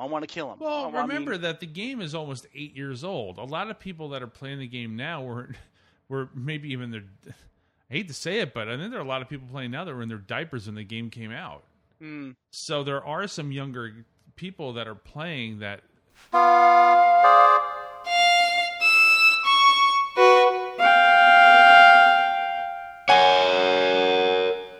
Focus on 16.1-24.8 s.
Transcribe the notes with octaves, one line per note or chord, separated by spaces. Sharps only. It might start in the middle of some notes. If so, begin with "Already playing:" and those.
B3 F4 F5
G#4 C5 D5
F5
E6
C#6
F#4 B4
F5 G5
A#4 C#5 F#5 G#5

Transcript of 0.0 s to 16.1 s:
I want to kill him. Well, I- I remember mean, that the game is almost eight years old. A lot of people that are playing the game now were, were maybe even their. I hate to say it, but I think there are a lot of people playing now that were in their diapers when the game came out. hmm, So there are some younger people that are playing that